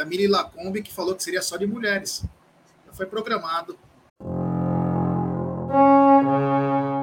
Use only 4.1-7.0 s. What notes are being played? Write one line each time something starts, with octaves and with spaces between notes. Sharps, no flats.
F1
C#4
C#3